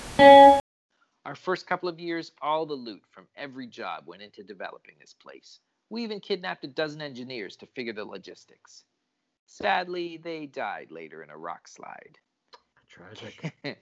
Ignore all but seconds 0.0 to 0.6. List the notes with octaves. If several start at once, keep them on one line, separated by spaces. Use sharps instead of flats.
C#4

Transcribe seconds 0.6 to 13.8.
Our first couple of years, all the loot from every job went into developing this place. We even kidnapped a dozen engineers to figure the logistics. Sadly, they died later in a rock slide. Tragic.